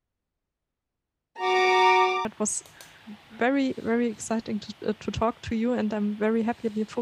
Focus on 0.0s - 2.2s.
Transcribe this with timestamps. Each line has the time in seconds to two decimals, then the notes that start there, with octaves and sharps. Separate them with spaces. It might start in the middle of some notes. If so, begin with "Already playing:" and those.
1.40 F#4 A#5 D6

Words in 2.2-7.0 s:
It was very very exciting to, uh, to talk to you, and I'm very happily